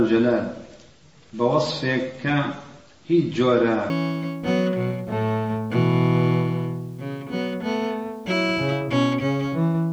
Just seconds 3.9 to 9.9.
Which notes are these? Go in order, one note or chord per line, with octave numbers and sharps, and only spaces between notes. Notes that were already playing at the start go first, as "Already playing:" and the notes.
Already playing: E3 C#4
F#3 B3
B2
A2 A3
B2 E3
C#3
F#3 B3
A3 B3
F#3 E4
C#3
B2 C#4
C#3 C#4
E3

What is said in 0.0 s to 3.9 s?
و جەلال بە وەصفێک کە هیچ جۆرە